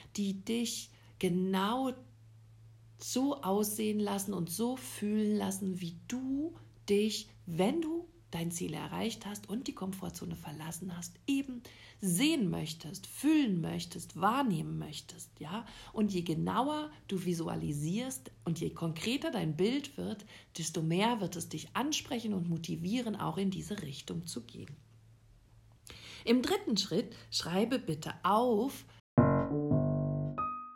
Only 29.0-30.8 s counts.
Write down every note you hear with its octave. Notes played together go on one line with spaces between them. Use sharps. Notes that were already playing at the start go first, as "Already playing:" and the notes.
F#1
D3
G1
D#6